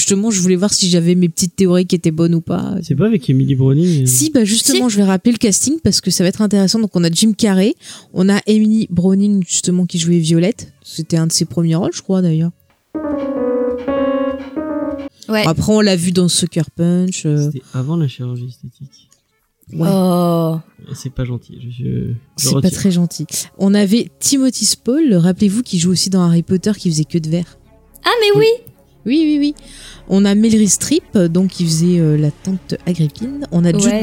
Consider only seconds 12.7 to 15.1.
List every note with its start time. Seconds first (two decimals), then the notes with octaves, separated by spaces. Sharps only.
12.95 D#4
13.04 D4
13.12 C#4
13.21 C4
13.36 B3
13.88 C#4
13.96 C4
14.56 D#4
14.69 D4
14.82 C#4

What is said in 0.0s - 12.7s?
justement, je voulais voir si j'avais mes petites théories qui étaient bonnes ou pas. C'est pas avec Emily Browning euh, Si, bah justement, je vais rappeler le casting parce que ça va être intéressant. Donc, on a Jim Carrey, on a Emily Browning justement qui jouait Violette. C'était un de ses premiers rôles, je crois d'ailleurs.